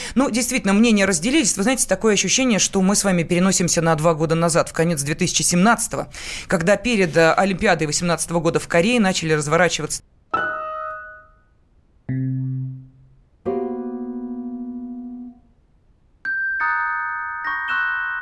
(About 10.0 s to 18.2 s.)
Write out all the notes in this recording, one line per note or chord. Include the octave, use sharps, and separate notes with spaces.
D#5 E6 F#6
C3
A#3 B3 F#4 G4 C5
G6
A#5 D#6 F#6 A6 C#7
B5 C#6 G6 A#6
C6 C#6 E6 F#6 E7 G7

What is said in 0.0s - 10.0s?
Ну, действительно, мнения разделились. Вы знаете, такое ощущение, что мы с вами переносимся на два года назад, в конец 2017 когда перед э, Олимпиадой 2018 года в Корее начали разворачиваться